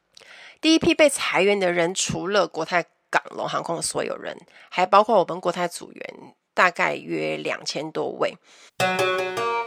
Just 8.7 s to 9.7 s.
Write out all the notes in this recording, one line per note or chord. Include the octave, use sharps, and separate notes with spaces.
F#3
F#3
F#3
A#3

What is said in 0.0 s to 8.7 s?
第一批被裁员的人，除了国泰港龙航空的所有人，还包括我们国泰组员，大概约两千多位。